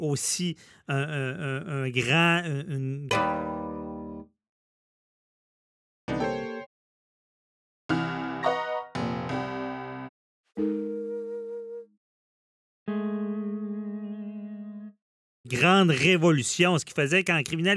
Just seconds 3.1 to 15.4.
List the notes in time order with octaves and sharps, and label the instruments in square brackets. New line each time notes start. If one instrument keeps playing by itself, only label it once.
[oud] D#2 G3 B4
[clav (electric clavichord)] C2 D3 E3 [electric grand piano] B3 D4 D#4
[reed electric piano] A#3 G4 A4 [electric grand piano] C5 C#5 G5
[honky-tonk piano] C2 E3 F6
B4 D#5 F#5 A#5 C#6 A#6
F1 A#2
C2 G3 G4
[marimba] G#3 D#4 A4 [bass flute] A#4
[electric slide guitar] G#3 A3